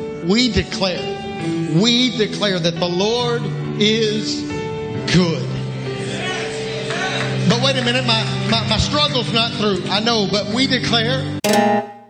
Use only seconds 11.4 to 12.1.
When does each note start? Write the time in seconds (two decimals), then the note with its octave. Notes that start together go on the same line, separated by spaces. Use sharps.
11.44 G#3
11.49 A3
11.53 A#2